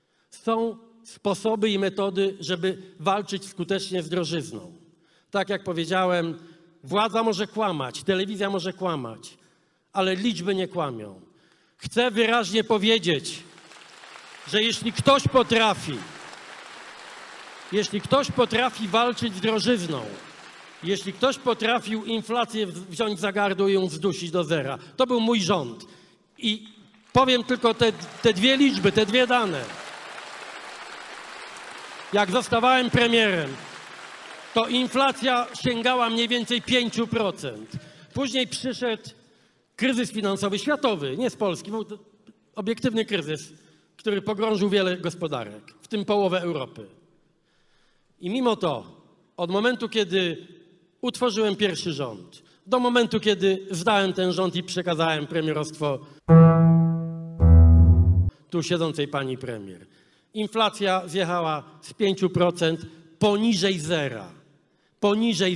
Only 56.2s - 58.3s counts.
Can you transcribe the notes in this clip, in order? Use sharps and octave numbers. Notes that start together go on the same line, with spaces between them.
E3
E2
F#2